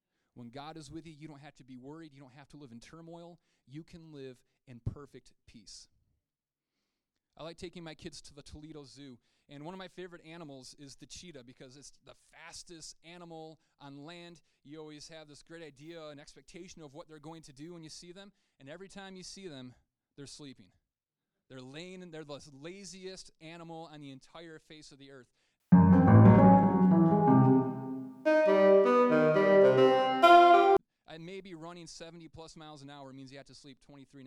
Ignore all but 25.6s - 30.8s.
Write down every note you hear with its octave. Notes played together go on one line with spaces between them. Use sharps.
F#2
C4
A1
F#3
C#4
F#3
E3
G#3
C3
D#4
G3
B3
D#3
G3
C3
C4
F4
G4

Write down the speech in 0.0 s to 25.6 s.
When God is with you, you don't have to be worried. You don't have to live in turmoil. You can live in perfect peace. I like taking my kids to the Toledo Zoo, and one of my favorite animals is the cheetah because it's the fastest animal on land. You always have this great idea and expectation of what they're going to do when you see them, and every time you see them, they're sleeping. They're laying, they're the laziest animal on the entire face of the earth.